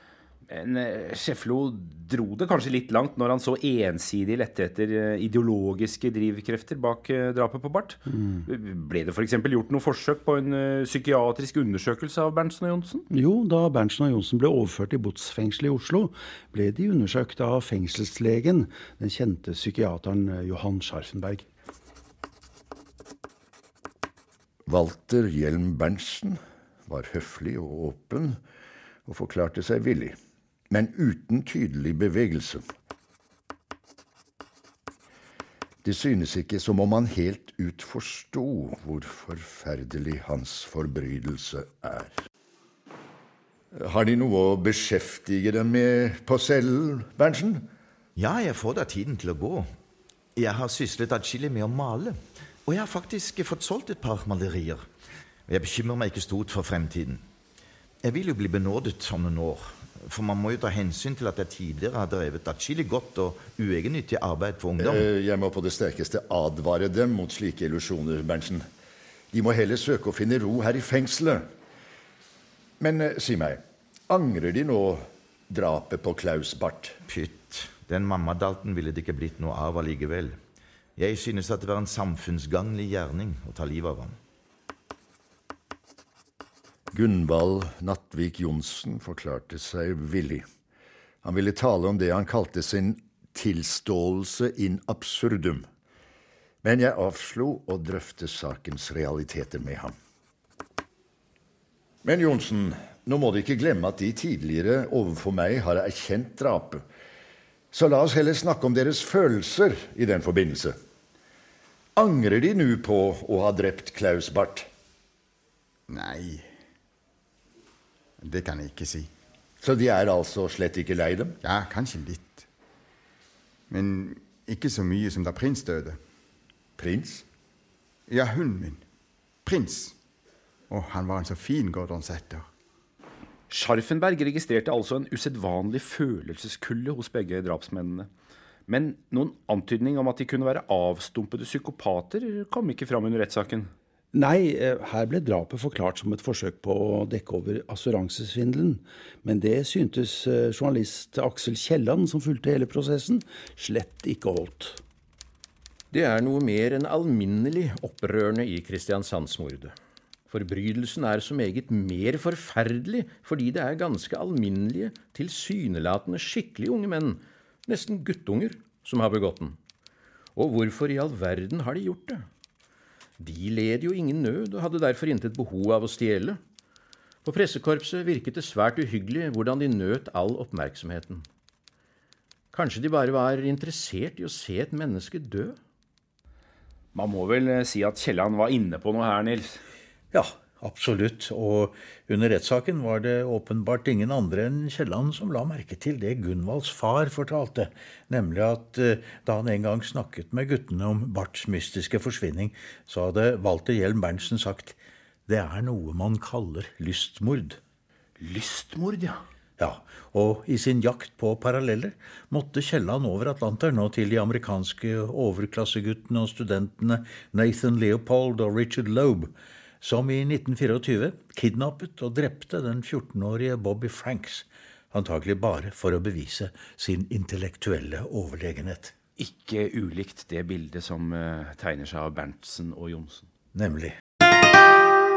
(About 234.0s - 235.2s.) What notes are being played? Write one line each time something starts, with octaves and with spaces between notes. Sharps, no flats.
F4
A#5
D#5
G4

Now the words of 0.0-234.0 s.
eh, dro det kanskje litt langt når han så ensidig lette etter eh, ideologiske drivkrefter bak eh, drapet på Barth. Mm. Ble det f.eks. gjort noe forsøk på en psykiatrisk undersøkelse av Berntsen og Johnsen? Jo, da Berntsen og Johnsen ble overført til botsfengselet i Oslo, ble de undersøkt av fengselslegen, den kjente psykiateren Johan Scharfenberg. Walter Hjelm Berntsen var høflig og åpen og forklarte seg villig men uten tydelig bevegelse. Det synes ikke som om han helt ut forsto hvor forferdelig hans forbrytelse er. Har De noe å beskjeftige dem med på cellen, Berntsen? Ja, jeg får da tiden til å gå. Jeg har syslet atskillig med å male, og jeg har faktisk fått solgt et par malerier. Jeg bekymrer meg ikke stort for fremtiden. Jeg vil jo bli benådet om noen år, for man må jo ta hensyn til at jeg tidligere har drevet atskillig godt og uegennyttig arbeid for ungdom. Eh, jeg må på det sterkeste advare dem mot slike illusjoner, Berntsen. De må heller søke å finne ro her i fengselet. Men eh, si meg, angrer de nå drapet på Klaus Barth? Pytt, den mammadalten ville det ikke blitt noe av allikevel. Jeg synes at det var en samfunnsgagnlig gjerning å ta livet av ham. Gunvald Nattvik Johnsen forklarte seg villig. Han ville tale om det han kalte sin tilståelse in absurdum. Men jeg avslo å drøfte sakens realiteter med ham. Men Johnsen, nå må du ikke glemme at de tidligere overfor meg har erkjent drapet. Så la oss heller snakke om deres følelser i den forbindelse. Angrer de nå på å ha drept Klaus Barth? Nei, det kan jeg ikke si. Så de er altså slett ikke lei dem? Ja, kanskje litt. Men ikke så mye som da prins døde. Prins? Ja, hunden min. Prins. Og han var en så fin Gordon-setter. Scharfenberg registrerte altså en usedvanlig følelseskulde hos begge drapsmennene. Men noen antydning om at de kunne være avstumpede psykopater, kom ikke fram under rettssaken. Nei, eh, her ble drapet forklart som et forsøk på å dekke over assuransesvindelen. Men det syntes eh, journalist Aksel Kielland, som fulgte hele prosessen, slett ikke holdt. Det er noe mer enn alminnelig opprørende i Kristiansandsmordet. Forbrytelsen er så meget mer forferdelig fordi det er ganske alminnelige, tilsynelatende skikkelig unge menn, nesten guttunger, som har begått den. Og hvorfor i all verden har de gjort det? De led jo ingen nød og hadde derfor intet behov av å stjele. På pressekorpset virket det svært uhyggelig hvordan de nøt all oppmerksomheten. Kanskje de bare var interessert i å se et menneske dø? Man må vel eh, si at Kielland var inne på noe her, Nils? Ja, absolutt. Og under rettssaken var det åpenbart ingen andre enn Kielland som la merke til det Gunvalds far fortalte, nemlig at eh, da han en gang snakket med guttene om Barths mystiske forsvinning, så hadde Walter Hjelm Berntsen sagt det er noe man kaller lystmord. Lystmord, ja. Ja, og i sin jakt på paralleller måtte Kielland over Atlanteren og til de amerikanske overklasseguttene og studentene Nathan Leopold og Richard Loeb, som i 1924 kidnappet og drepte den 14-årige Bobby Franks, antagelig bare for å bevise sin intellektuelle overlegenhet. Ikke ulikt det bildet som eh, tegner seg av Berntsen og Johnsen. Nemlig.